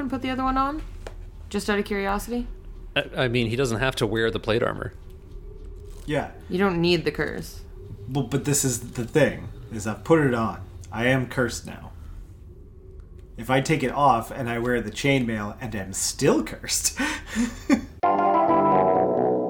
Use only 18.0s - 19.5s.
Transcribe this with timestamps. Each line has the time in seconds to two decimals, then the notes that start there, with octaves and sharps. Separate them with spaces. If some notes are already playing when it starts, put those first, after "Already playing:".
18.03 G2 F4
18.19 F4
18.26 G3
18.34 E4
18.48 G1 E4
18.72 F#2
18.95 B1
19.17 B1